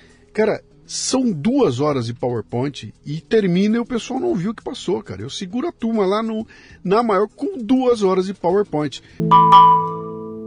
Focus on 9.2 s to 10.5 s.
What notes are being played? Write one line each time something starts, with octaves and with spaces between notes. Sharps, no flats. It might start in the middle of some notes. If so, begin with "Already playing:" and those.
Already playing: E3 A3
B5 D6
B5 D6